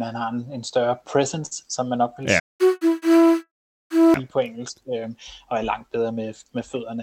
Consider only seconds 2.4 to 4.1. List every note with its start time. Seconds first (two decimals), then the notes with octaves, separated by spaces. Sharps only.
2.61 F#4
2.82 E4
3.04 E4
3.92 E4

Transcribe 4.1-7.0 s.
sige på engelsk, øh, og er langt bedre med, med fødderne.